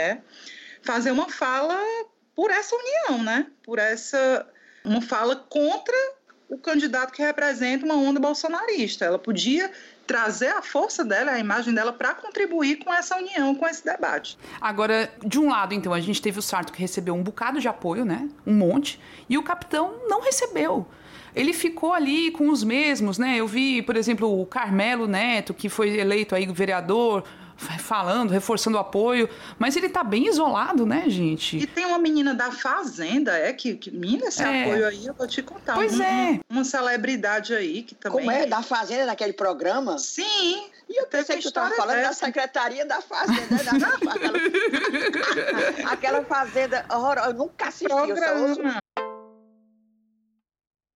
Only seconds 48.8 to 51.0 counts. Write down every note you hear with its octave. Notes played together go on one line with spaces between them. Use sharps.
A3 C5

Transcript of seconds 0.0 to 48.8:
é, fazer uma fala por essa união, né? Por essa uma fala contra o candidato que representa uma onda bolsonarista. Ela podia trazer a força dela, a imagem dela, para contribuir com essa união, com esse debate. Agora, de um lado, então, a gente teve o Sarto que recebeu um bocado de apoio, né? Um monte, e o capitão não recebeu ele ficou ali com os mesmos, né? Eu vi, por exemplo, o Carmelo Neto, que foi eleito aí vereador, falando, reforçando o apoio, mas ele tá bem isolado, né, gente? E tem uma menina da Fazenda, é que, que menina, esse é. apoio aí, eu vou te contar. Pois um, é. Uma celebridade aí que também. Como é? Da Fazenda, naquele programa? Sim. E eu pensei que tu estava falando da Secretaria da Fazenda, né? Da, aquela, aquela fazenda horrorosa. Eu nunca assisti. Eu, ouço,